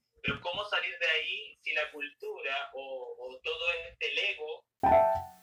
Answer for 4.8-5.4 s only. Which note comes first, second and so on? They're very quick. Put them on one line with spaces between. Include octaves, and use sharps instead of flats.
G5 A5 F#5 E5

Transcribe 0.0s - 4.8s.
pero cómo salir de ahí si la cultura o, todo este ego